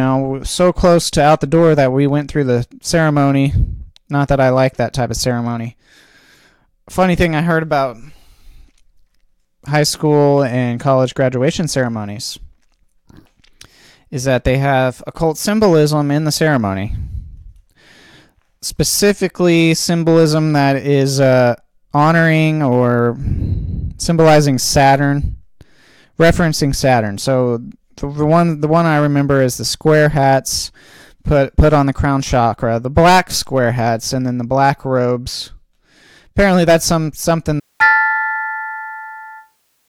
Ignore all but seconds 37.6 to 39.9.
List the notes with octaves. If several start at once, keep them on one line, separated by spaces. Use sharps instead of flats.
A5 F6 A6 B6